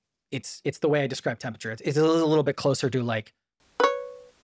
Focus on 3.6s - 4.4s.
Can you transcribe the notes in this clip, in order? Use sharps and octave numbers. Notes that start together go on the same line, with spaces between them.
B4 C#5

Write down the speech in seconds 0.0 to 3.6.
it's it's the way I describe temperature. It's, it's a little bit closer to like